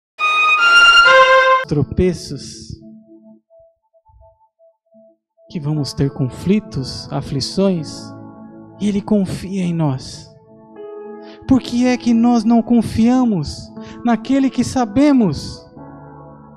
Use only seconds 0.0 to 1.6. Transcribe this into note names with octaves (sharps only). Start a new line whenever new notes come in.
D#6
F6
C5